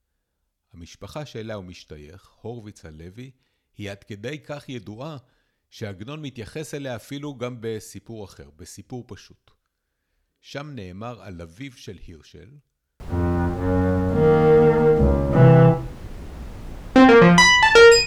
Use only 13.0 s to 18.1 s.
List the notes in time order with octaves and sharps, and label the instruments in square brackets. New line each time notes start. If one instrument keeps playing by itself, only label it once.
[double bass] F2
F#2
D#3 A#3
C#2
C3 E3
[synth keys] C4
A#3
F3
B5
A5
A#4
D#7